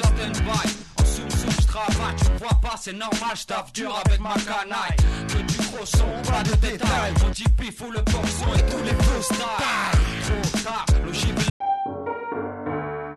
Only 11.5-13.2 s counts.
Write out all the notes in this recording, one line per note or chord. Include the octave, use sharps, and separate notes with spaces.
G5
F#1
A#4
G1
D2